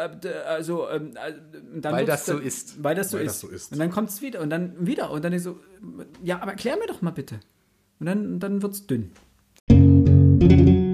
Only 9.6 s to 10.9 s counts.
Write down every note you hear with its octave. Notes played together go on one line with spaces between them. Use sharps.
F#2 C#3 A#3
F#2 C#3
F2 C#3 F3 F#3
F3
F#3